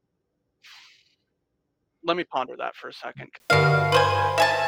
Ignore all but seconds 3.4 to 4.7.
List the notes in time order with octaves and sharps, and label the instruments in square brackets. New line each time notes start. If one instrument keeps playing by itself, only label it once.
[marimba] G2 D3 A#4 [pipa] B2 F5
[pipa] B4 C5 G#5
E5 G#5 A5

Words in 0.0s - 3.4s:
Let me ponder that for a second.